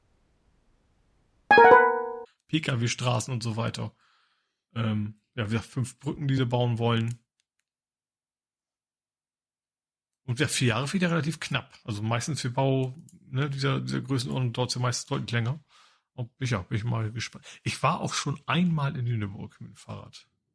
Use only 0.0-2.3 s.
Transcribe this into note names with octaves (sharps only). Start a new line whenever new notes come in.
G#5
A#4
F#5
B4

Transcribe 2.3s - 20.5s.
Pkw-Straßen und so weiter. Ähm, ja, wir fünf Brücken, die sie bauen wollen. Und der vier Jahre ich relativ knapp. Also meistens für Bau, ne, dieser, dieser Größenordnung dauert es ja meistens deutlich länger. Und ich, ja, bin ich mal gespannt. Ich war auch schon einmal in Lüneburg mit dem Fahrrad.